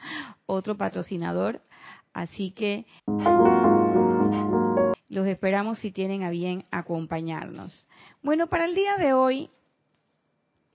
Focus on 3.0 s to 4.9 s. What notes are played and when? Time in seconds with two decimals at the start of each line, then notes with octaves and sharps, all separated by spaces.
3.08 G#2
3.26 F4
3.35 F#3 A#3
3.45 F#4
3.64 G#2 F4
3.92 F#3 A#3
4.20 G#2
4.48 F#3 A#3
4.77 C#5